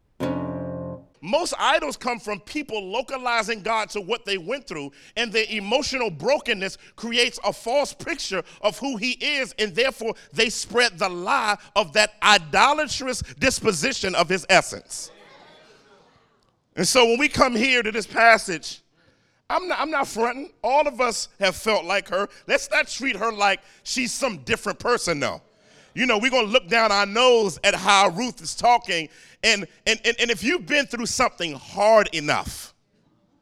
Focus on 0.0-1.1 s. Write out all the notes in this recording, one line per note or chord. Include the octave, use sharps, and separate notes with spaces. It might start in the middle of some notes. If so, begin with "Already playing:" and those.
F2 C3 G#3 C#4 D4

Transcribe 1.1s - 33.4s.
Most idols come from people localizing God to what they went through, and their emotional brokenness creates a false picture of who He is, and therefore they spread the lie of that idolatrous disposition of His essence. And so when we come here to this passage, I'm not, I'm not fronting. All of us have felt like her. Let's not treat her like she's some different person, though you know, we're going to look down our nose at how Ruth is talking. And, and, and, and if you've been through something hard enough